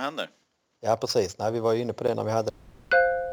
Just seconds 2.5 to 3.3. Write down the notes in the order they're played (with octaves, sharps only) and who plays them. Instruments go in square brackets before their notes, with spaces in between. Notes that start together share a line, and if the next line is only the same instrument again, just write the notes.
[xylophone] C5 F5 F#6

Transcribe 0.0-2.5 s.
händer. Ja precis, Nej, vi var ju inne på det när vi hade